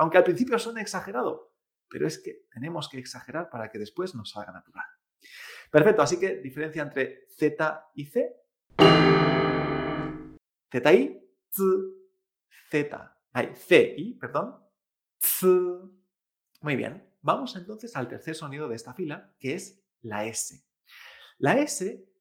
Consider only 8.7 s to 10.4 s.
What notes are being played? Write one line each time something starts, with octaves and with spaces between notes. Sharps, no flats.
G#1 D2 E3 D#4 G4 F7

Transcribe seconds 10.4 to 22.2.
ZI, Z, Z, ay, CI, perdón, Z. Muy bien, vamos entonces al tercer sonido de esta fila, que es la S. La S